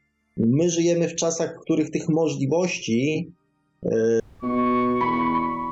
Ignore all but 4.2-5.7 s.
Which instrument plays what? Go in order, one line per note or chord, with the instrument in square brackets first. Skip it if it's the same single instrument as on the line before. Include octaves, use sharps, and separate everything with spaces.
[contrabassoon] B2 [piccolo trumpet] C#6
[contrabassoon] E2 [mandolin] B5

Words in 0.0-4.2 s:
my żyjemy w czasach, w których tych możliwości